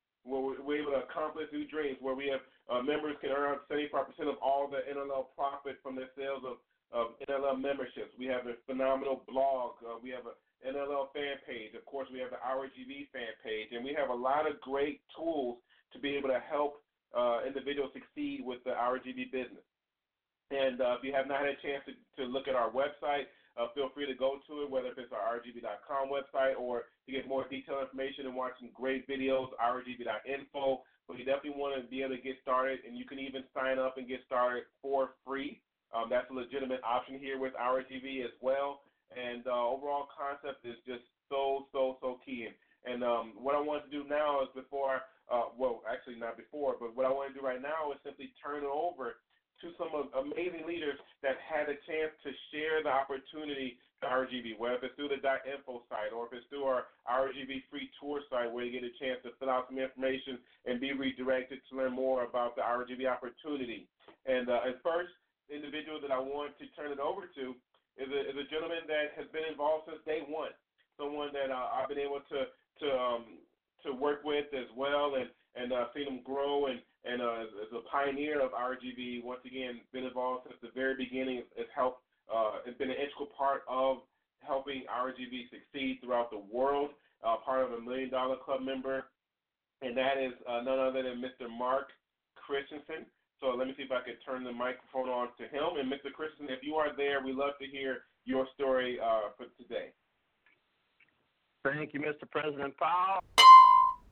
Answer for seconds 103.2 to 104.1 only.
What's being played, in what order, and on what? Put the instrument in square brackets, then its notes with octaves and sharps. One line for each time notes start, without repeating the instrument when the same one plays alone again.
[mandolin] B5 C6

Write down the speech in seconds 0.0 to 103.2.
where we're able to accomplish new dreams, where we have uh, members can earn 75% of all the NLL profit from their sales of, of NLL memberships. We have a phenomenal blog. Uh, we have a NLL fan page. Of course, we have the RGV fan page, and we have a lot of great tools to be able to help uh, individuals succeed with the RGV business. And uh, if you have not had a chance to, to look at our website, uh, feel free to go to it, whether it's our RGV.com website or to get more detailed information and watch some great videos, RGV.info. But you definitely want to be able to get started, and you can even sign up and get started for free. Um, that's a legitimate option here with RGV as well. And uh, overall concept is just so, so, so key. And, and um, what I want to do now is before uh, well, actually not before, but what I want to do right now is simply turn it over to some amazing leaders that had a chance to share the opportunity to RGV, whether it's through the .info site or if it's through our RGV free tour site where you get a chance to fill out some information and be redirected to learn more about the RGV opportunity. And, uh, first individual that I want to turn it over to is a, is a gentleman that has been involved since day one, someone that uh, I've been able to to um, to work with as well, and and uh, seen him grow and and uh, as a pioneer of RGV. Once again, been involved since the very beginning. Has helped. Uh, has been an integral part of helping RGV succeed throughout the world. Uh, part of a Million Dollar Club member, and that is uh, none other than Mr. Mark Christensen. So let me see if I can turn the microphone on to him. And Mr. Christensen, if you are there, we love to hear your story uh, for today. Thank you, Mr. President Powell.